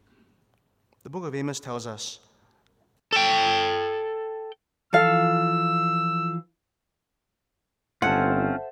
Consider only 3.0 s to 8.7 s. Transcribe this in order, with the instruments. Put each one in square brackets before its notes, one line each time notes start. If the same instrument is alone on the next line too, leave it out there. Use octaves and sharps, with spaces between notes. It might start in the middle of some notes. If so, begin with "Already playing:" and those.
[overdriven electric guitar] A4 G5
[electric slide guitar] E3 F3 F4 [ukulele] A4 F5 [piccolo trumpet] E6
[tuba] G1 [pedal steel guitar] C4 C#4 F4 [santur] A4 C5 E5 [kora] F#5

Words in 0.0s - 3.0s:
The book of Amos tells us